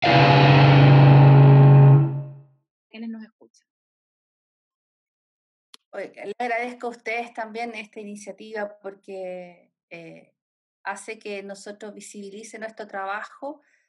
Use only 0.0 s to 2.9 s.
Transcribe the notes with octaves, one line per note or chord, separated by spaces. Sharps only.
C#3 E4 B4 D5 F5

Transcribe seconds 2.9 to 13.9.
quienes nos escuchan. le agradezco a ustedes también esta iniciativa porque eh, hace que nosotros visibilicen nuestro trabajo